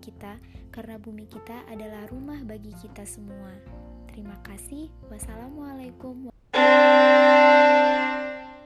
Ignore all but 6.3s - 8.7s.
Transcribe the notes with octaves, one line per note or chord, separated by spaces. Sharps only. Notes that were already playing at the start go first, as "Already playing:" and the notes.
C4 D4